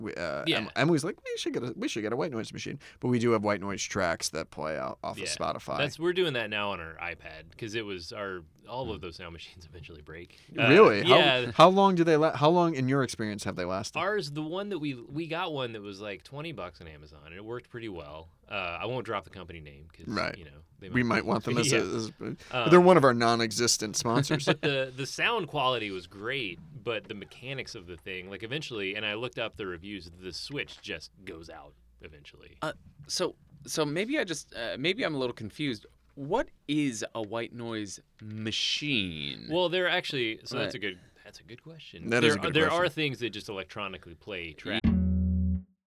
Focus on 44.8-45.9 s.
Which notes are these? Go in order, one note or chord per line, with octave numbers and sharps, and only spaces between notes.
E2 F#3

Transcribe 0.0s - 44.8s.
Uh, Yeah. Emily's like we should get a we should get a white noise machine, but we do have white noise tracks that play out off yeah, of Spotify. That's we're doing that now on our iPad because it was our all of those sound machines eventually break. Uh, really? How, yeah. How long do they? La- how long, in your experience, have they lasted? Ours, the one that we we got one that was like twenty bucks on Amazon, and it worked pretty well. Uh, I won't drop the company name because Right. you know they we might want them as, Yeah. a, as Um, they're one of our non-existent sponsors. but the the sound quality was great, but the mechanics of the thing, like eventually, and I looked up the reviews, the switch just goes out eventually. Uh, so so maybe I just uh, maybe I'm a little confused. What is a white noise machine? well, there actually, so that's a good. That's a good question. That there, is a good there question. are things that just electronically play tracks.